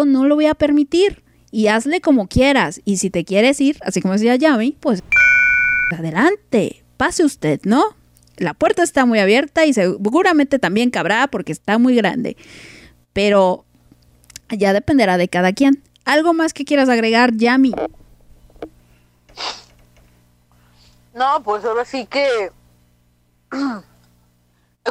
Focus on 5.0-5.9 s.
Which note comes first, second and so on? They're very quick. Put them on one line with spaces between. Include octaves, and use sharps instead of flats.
D7 F#6 C#7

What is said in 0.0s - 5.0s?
no lo voy a permitir y hazle como quieras y si te quieres ir, así como decía Yami, pues